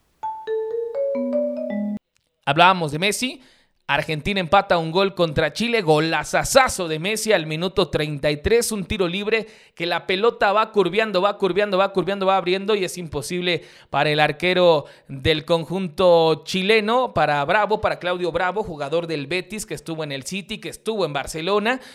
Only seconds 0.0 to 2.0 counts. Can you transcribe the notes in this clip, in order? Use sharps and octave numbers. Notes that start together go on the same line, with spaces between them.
A5
A4
A#4
C#5
B3
D5
D#5
G#3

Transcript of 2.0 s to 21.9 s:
Hablábamos de Messi, Argentina empata un gol contra Chile, golazazazo de Messi al minuto 33, un tiro libre que la pelota va curviando, va curviando, va curviando, va abriendo y es imposible para el arquero del conjunto chileno, para Bravo, para Claudio Bravo, jugador del Betis que estuvo en el City, que estuvo en Barcelona,